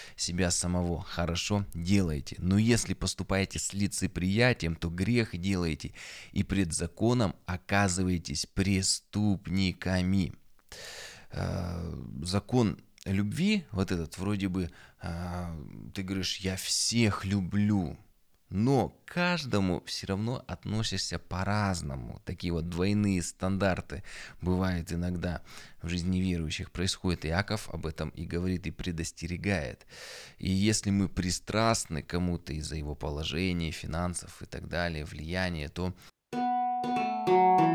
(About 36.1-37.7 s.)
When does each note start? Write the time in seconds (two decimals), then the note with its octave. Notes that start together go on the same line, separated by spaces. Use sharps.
36.33 B3
36.84 B3
36.96 A3
37.27 F#3
37.58 E3